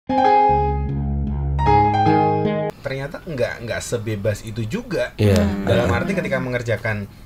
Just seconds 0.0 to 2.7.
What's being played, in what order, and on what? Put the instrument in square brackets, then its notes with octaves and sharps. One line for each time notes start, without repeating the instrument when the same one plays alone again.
[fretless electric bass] C4 [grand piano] G#5
[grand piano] G5
G#4 G#5
[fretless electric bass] C#2
C#2
C#2
[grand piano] A#5
[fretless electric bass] G#2 [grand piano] G#4 G#5
[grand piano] G5
[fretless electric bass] D#3 [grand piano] G#4 G#5
[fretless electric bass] G#3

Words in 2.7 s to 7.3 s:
ternyata nggak nggak sebebas itu juga. Iya. Dalam arti ketika mengerjakan